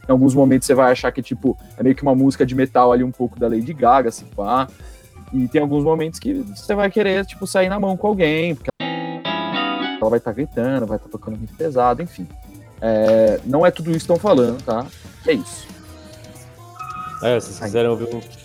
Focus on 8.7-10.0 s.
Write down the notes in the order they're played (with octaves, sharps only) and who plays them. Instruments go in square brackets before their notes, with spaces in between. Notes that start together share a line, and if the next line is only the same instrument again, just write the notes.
[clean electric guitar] E3 C4 C#4 D#4
G2 F3 G#3 C#4 E4
G3 B3 C#4 D#4 F#4 F5
C#4 F#4 F#5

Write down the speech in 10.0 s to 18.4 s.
ela vai estar gritando, vai estar tocando muito pesado, enfim. É, não é tudo isso que estão falando, tá? É isso. É, se vocês quiserem ouvir um